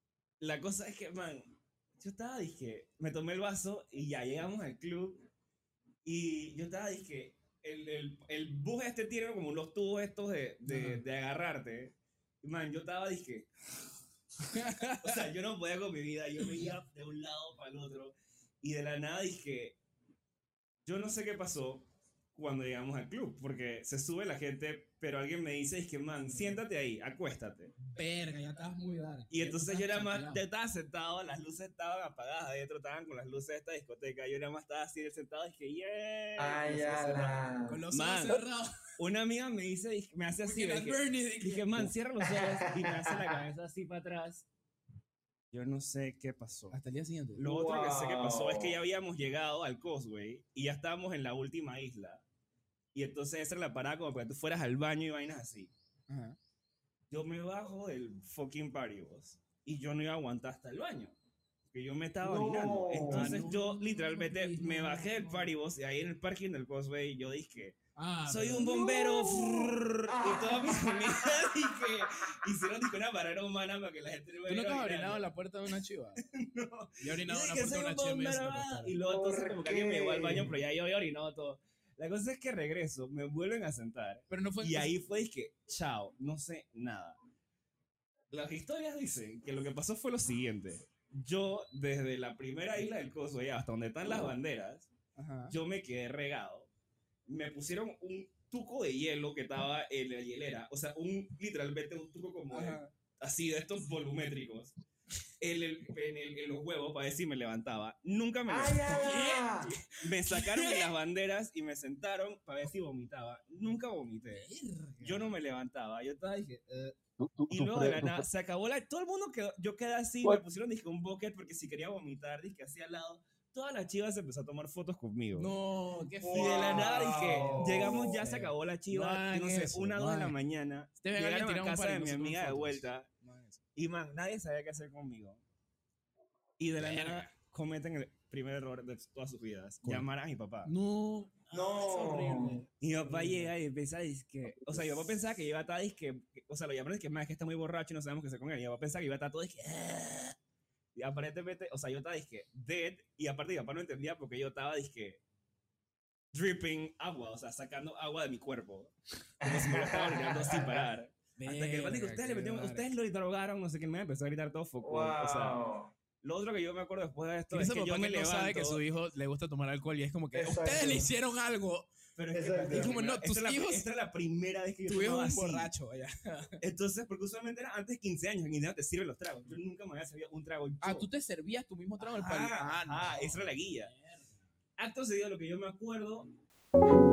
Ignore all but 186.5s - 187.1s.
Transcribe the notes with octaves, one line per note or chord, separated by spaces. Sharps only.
F2 C#5
G#4
C#3 F#3 B3 B4